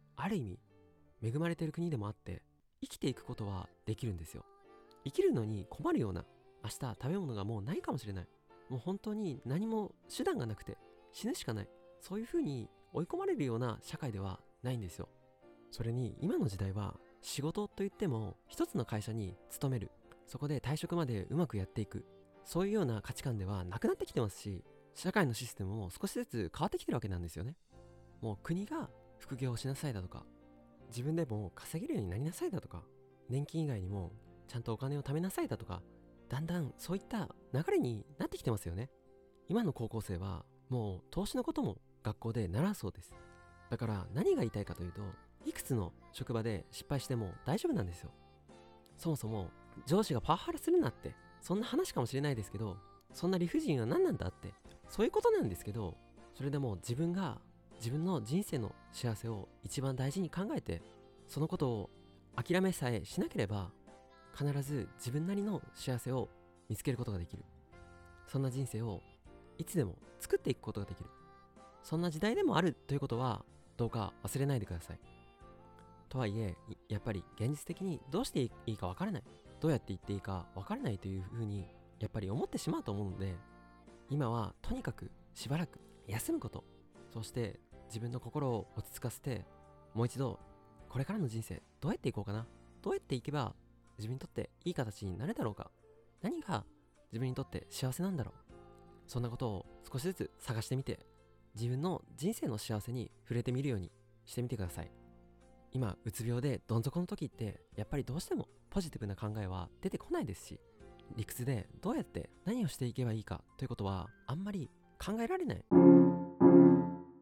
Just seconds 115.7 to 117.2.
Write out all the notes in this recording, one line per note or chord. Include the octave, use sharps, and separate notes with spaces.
F2 C#3 F3
F2 C#3 F3